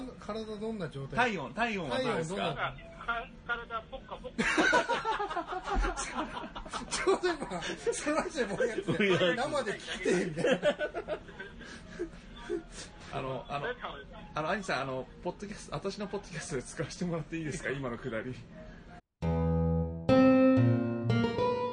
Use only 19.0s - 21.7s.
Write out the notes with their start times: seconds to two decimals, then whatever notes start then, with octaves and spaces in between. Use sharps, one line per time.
19.22 E2
20.09 C4
20.57 A#2
21.10 A#3
21.24 A#4
21.38 B4